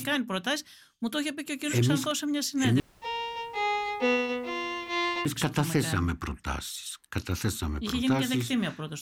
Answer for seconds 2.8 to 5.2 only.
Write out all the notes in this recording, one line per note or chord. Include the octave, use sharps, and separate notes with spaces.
A#4
G#4
B3
F4
F4